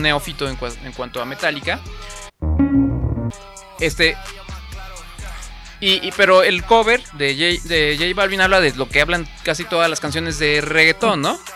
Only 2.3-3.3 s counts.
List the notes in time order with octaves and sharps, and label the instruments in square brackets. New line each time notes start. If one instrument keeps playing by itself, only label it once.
[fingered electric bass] D#2
C#4
A#1
B1
D1
A#2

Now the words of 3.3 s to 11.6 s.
Este. Y, y- pero el cover de J, de J Balvin habla de lo que hablan casi todas las canciones de reggaetón, ¿no?